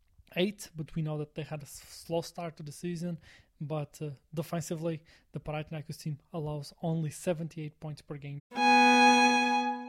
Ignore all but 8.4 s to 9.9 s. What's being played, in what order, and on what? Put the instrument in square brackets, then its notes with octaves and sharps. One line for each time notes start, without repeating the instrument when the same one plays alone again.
[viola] B3 G#5